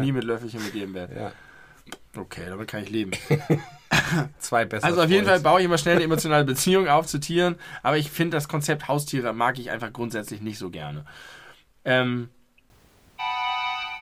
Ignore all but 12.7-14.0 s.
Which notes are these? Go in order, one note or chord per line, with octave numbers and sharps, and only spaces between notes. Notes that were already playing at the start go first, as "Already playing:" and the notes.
F#5 G5 A5 B5 D#6